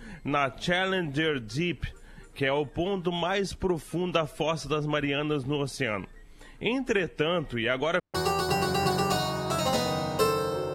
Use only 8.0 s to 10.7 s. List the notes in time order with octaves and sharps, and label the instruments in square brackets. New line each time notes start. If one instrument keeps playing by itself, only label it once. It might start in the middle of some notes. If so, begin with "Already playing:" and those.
[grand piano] E2 [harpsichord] F#4
[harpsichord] G4
F#4
[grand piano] F#1 [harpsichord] G4
[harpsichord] F#4
G4
[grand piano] F#1 [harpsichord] F#4
[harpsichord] G4
D#4 F#4
[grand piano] F#1
[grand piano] F#1 [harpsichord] E4
[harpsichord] D#4
C4
B3 D#4
[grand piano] D#3
[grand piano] D#3 [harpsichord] A4 C5
[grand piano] F#3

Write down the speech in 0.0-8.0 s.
na Challenger Deep, que é o ponto mais profundo da fossa das Marianas no oceano. Entretanto, e agora